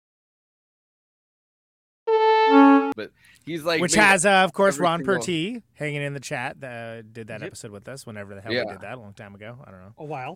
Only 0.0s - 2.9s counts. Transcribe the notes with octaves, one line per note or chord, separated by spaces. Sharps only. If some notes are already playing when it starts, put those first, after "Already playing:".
A4
C#4